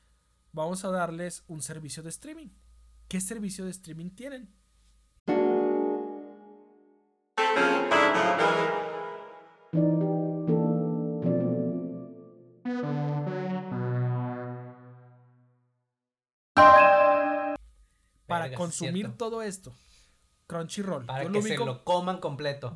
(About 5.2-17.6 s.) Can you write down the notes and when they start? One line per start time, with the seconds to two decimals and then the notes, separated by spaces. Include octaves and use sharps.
5.28 G#3 A#3 D4 F#4
7.38 A3 C4 A4
7.56 C#3 F3 F#3 A#3 C4 C#4
7.91 G#2 D3 D4 E4
8.14 A2 C#3 F3 F#3
8.39 E3 G#3 A#4
9.73 E3 D#4 D5
10.01 G4
10.47 E3 A#3 D4 A4
11.22 B2 F3 C4 D5
11.40 A3
12.65 B3
12.83 D3
13.26 F#3
13.71 B2
16.57 D4 D#5 G5 C6 E6 G6
16.76 G#6 D#7 E7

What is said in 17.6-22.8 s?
Para consumir todo esto. Crunchyroll. Para Yo que lo, se lo coman completo.